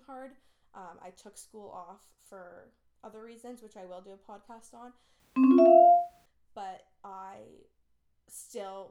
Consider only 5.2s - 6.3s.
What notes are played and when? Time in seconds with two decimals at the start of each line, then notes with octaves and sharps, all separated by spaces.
5.36 C4
5.44 C#4
5.51 F4
5.58 E5
5.65 F5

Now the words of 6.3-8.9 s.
But I still,